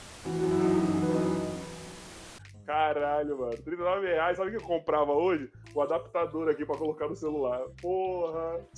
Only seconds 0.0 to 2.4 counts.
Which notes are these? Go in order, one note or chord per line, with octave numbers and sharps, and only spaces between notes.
E3 F#4
F#2 F#4
E4
F#2 D#4
E3 F#4
E3
B4
F#2 D#5